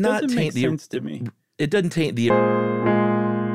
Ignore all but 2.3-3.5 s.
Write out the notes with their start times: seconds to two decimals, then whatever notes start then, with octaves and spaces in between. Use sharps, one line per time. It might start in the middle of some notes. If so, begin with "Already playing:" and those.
Already playing: A#2 G#3 G#4 C5
2.82 A#2 G#3